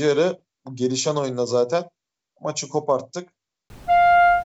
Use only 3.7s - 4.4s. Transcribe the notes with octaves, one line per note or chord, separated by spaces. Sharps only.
F5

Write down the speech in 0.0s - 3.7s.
yarı bu gelişen oyunda zaten maçı koparttık.